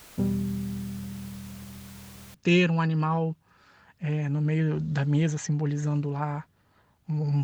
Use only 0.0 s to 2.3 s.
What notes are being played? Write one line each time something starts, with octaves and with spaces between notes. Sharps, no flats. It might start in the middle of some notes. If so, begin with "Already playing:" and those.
E2 B2 G3